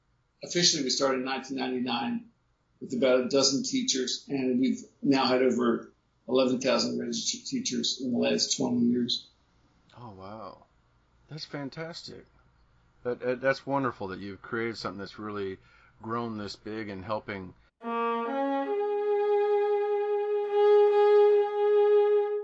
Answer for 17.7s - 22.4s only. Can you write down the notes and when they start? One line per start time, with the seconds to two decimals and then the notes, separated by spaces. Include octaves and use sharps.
17.83 A#3
18.28 C#4
18.71 G#4
20.47 G#4
20.90 G#4
21.35 G#4